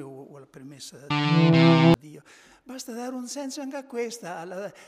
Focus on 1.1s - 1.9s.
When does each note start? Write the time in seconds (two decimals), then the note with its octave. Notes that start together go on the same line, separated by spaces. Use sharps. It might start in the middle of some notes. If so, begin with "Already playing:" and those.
Already playing: D3
1.23 E3
1.54 C3